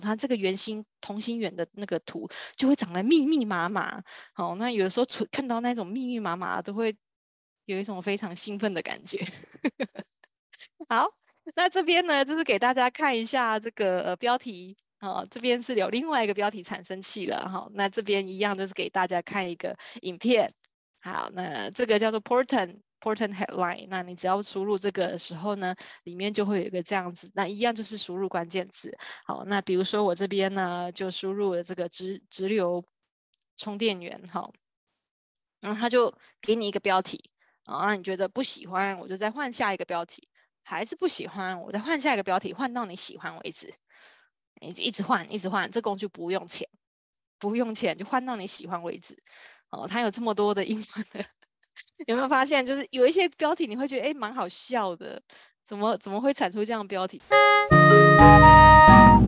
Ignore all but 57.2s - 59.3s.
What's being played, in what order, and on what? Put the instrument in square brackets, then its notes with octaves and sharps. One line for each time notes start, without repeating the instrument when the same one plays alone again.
[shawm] G#4 [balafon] C#5
[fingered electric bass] D3 F3 [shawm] D#5
[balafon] G#4
[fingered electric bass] B1 G2 [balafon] D3 D4 [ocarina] G#5
[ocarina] A#5
[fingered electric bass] A#1 G#2 B2 [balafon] G3 A#3 D6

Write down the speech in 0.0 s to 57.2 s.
它这个圆心同心圆的那个图就会长得密密麻麻，好，那有的时候看到那种密密麻麻，都会有一种非常兴奋的感觉。好，那这边呢，就是给大家看一下这个标题，啊，这边是有另外一个标题产生器了，哈，那这边一样就是给大家看一个影片。好，那这个叫做 Portent。Important headline，那你只要输入这个的时候呢，里面就会有一个这样子，那一样就是输入关键字。好，那比如说我这边呢，就输入了这个直直流充电源，好，然后他就给你一个标题，啊，那你觉得不喜欢，我就再换下一个标题，还是不喜欢，我再换下一个标题，换到你喜欢为止。你就一直换，一直换，这工具不用钱，不用钱就换到你喜欢为止。哦，它有这么多的英文的，有没有发现？就是有一些标题你会觉得哎，蛮好笑的，怎么怎么会产出这样的标题？